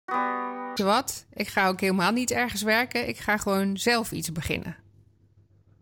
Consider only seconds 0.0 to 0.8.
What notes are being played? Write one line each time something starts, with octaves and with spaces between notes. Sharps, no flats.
G3 B3 F#4